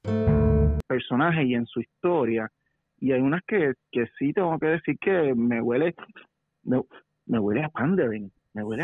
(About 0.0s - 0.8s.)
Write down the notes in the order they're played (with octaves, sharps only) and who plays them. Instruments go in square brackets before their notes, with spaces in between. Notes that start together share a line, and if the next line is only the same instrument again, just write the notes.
[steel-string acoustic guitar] G#2 A3
[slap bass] G#1 D2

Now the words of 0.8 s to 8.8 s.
personaje y en su historia y hay unas que, que sí tengo que decir que me huele me, me huele a pandering me huele